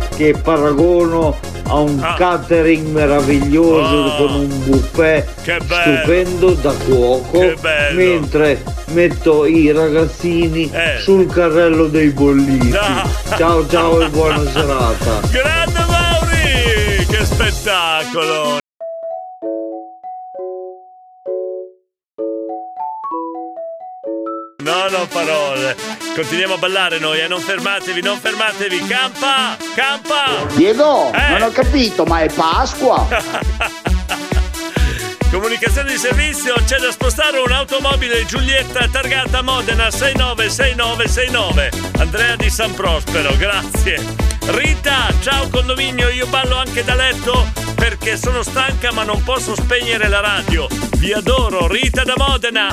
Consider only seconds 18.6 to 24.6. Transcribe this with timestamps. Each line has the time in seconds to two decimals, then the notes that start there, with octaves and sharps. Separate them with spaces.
18.81 E5
19.03 E5
19.10 F#5
19.42 E4 A4 C#5 E5
19.72 F#5
20.04 F#5
20.34 F#4 C#5
21.26 F#4 A4 C#5
22.18 E4 A4 C#5
22.49 F#5
22.77 F#5
22.80 A5
23.04 C#6
23.11 E4 B4 B5
23.35 F#5
23.56 E5
23.80 F#5
24.04 E4 A4 C#5
24.26 E6